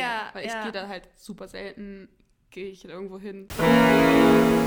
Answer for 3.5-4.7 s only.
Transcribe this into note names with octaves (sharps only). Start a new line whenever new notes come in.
E3 A#3 C#4 A#4
G#4
G#4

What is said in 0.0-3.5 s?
Ja, Weil ich ja. gehe da halt super selten, gehe ich irgendwo hin.